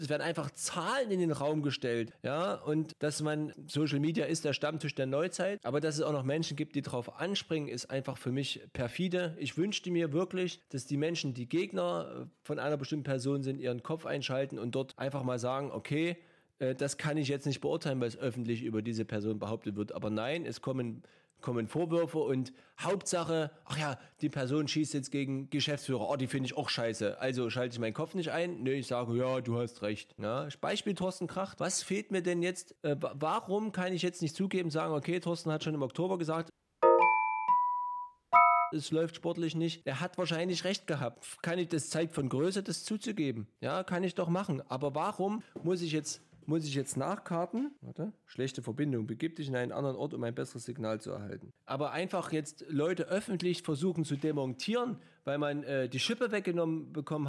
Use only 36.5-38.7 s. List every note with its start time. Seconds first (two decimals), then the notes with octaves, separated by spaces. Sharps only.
36.83 F4 A#4 C5 D#5 A#5 D#6
36.99 A5 B5 D7
37.48 B5
38.33 F5 B5 D#6 E6 C#7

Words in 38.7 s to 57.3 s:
es läuft sportlich nicht. Er hat wahrscheinlich recht gehabt. Kann ich das zeigt von Größe, das zuzugeben? Ja, kann ich doch machen. Aber warum muss ich jetzt muss ich jetzt nachkarten. Warte, schlechte Verbindung. Begib dich in einen anderen Ort, um ein besseres Signal zu erhalten. Aber einfach jetzt Leute öffentlich versuchen zu demontieren, weil man äh, die Schippe weggenommen bekommen